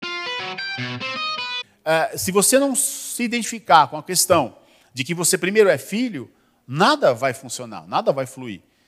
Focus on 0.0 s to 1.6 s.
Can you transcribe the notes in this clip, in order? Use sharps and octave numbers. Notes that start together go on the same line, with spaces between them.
F4
B4
F#3
G5
B2
C4
D#5
B4